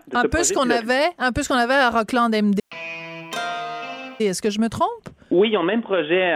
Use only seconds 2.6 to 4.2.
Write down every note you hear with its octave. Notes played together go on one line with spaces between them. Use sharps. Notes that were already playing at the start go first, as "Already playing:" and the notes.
E3
A#4 C5 D#5 F5
C4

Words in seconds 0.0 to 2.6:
un peu ce qu'on avait, un peu ce qu'on avait à Rockland MD.